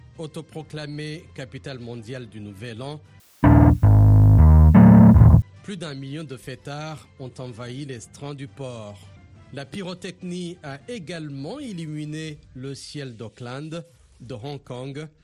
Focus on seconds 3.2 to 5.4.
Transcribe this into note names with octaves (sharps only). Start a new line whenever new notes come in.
D#1 A#1 D4
G#1
D#2
A#2 F#3 A3
D#1 A1 E2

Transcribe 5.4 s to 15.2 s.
plus d'un million de fêtards ont envahi les strands du port. La pyrotechnie a également illuminé le ciel d'Auckland, de Hong Kong,